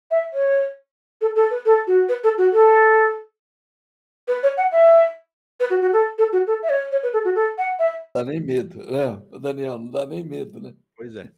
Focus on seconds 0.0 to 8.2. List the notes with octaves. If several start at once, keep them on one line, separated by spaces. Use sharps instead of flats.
E5
C#5
A4
A4
B4
A4
F#4
B4
A4
F#4
A4
B4
C#5
F#5
E5
B4
F#4
F#4
A4
A4
F#4
A4
E5
C#5
C#5
B4
A4
F#4
A4
F#5
E5